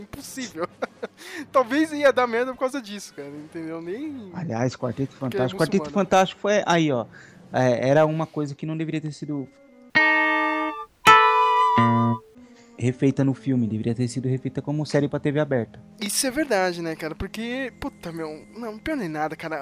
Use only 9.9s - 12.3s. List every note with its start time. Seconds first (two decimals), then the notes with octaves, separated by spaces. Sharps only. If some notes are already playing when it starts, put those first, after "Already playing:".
9.96 D#4 A4 A5 D6
11.07 A4 B4 B5 D6
11.78 A#2